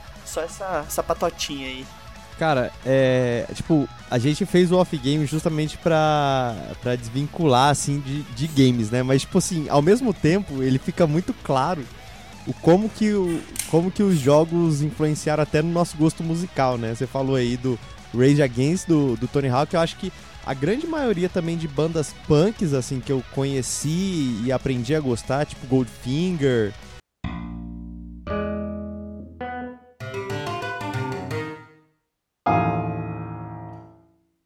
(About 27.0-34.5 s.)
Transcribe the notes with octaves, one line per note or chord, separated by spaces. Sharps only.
A#1
E2 G#3 D5
B3
C3
G3
D3
F4
B4
D4
C3
F#2
D#3
A1 D#2 F3 F5 G#5 D#6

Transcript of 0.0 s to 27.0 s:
só essa, essa patotinha aí. Cara, é. Tipo, a gente fez o off-game justamente pra, pra desvincular, assim, de, de games, né? Mas, tipo assim, ao mesmo tempo, ele fica muito claro o como que, o, como que os jogos influenciaram até no nosso gosto musical, né? Você falou aí do Rage Against, do, do Tony Hawk, eu acho que a grande maioria também de bandas punks, assim, que eu conheci e aprendi a gostar, tipo Goldfinger,